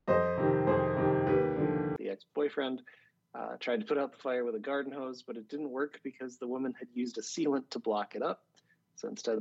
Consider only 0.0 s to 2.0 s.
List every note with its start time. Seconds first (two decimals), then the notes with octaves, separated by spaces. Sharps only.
0.08 F2 C5 D#5
0.38 C3 D#3
0.67 F2 G#4 C5
0.97 C3 D#3
1.27 D#2 G4 B4
1.56 D3 F3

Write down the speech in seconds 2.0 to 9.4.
the ex-boyfriend, uh, tried to put out the fire with a garden hose, but it didn't work because the woman had used a sealant to block it up. So instead,